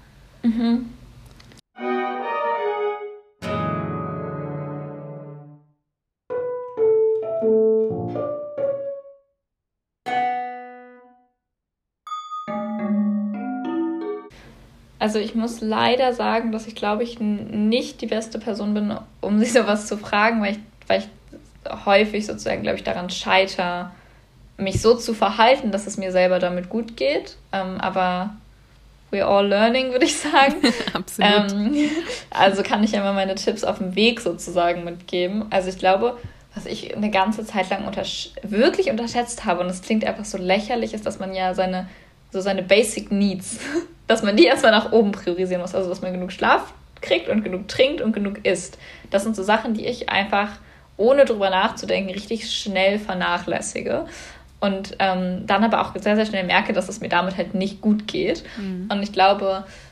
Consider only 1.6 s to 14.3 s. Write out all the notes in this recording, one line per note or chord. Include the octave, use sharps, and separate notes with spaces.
B3 F#4 D#5 F#5 G5
A#4 D5 D#5 A#5
G#4 F#5
F#2 A#2 D3 E3 F#3 G#3
B4
A4
E5
A3
A#1
D5
C#5
B3 F#5
D#6
A3
G#3
C4
E4
G#4